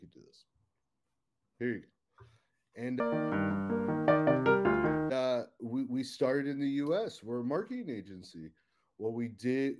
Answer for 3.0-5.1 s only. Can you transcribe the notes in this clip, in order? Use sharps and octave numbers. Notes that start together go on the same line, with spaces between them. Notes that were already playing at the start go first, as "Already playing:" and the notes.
Already playing: A#3 D5
D#3
G2
G2
A#3
D#3
D#3 D5
C3 D5
G3 A#4
D2 F4
D#3